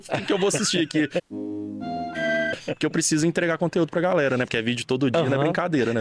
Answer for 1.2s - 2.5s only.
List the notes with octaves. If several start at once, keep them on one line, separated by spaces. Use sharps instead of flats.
G#2 C4
E2 F5
D#2 E5 G6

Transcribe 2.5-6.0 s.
Porque eu preciso entregar conteúdo pra galera, né? Porque é vídeo todo dia, não é brincadeira, né?